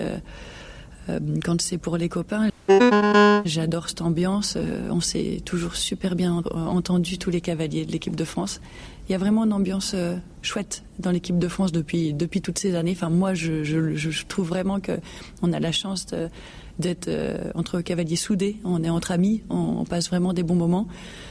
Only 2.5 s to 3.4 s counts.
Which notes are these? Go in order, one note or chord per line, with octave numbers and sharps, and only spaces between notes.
G3
B3
G#3
G#3
G#3